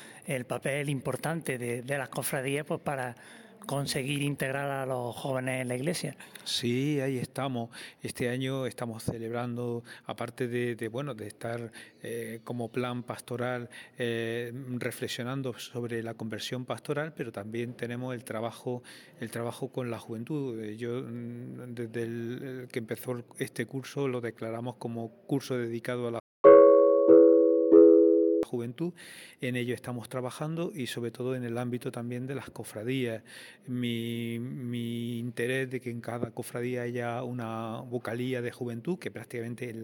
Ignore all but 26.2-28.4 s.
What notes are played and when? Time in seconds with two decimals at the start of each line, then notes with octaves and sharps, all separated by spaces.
26.44 E4 G#4 B4 C#5 C#6
27.08 E4 G#4 B4
27.72 E4 G#4 B4